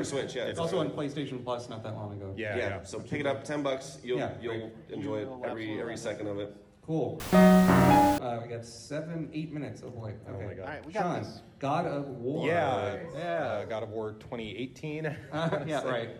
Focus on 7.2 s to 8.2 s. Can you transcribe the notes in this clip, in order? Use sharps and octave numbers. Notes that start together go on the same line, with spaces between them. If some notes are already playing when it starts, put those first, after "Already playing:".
F#3 D#5
C2 F#2
D4 G#5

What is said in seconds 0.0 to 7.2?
for Switch. Yeah, It's also on PlayStation Plus not that long ago. Yeah, yeah. yeah. So pick it up, ten bucks. You'll Yeah, you'll enjoy You will it every every second of it. Cool.